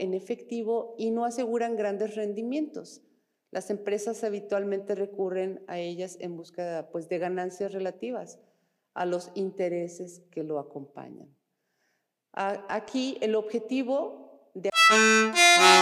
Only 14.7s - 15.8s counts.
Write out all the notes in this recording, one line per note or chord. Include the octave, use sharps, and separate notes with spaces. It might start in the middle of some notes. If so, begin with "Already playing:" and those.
E5
A3
F4
F#3 C#4 F4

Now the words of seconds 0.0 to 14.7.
en efectivo y no aseguran grandes rendimientos. Las empresas habitualmente recurren a ellas en búsqueda pues, de ganancias relativas a los intereses que lo acompañan. Aquí el objetivo de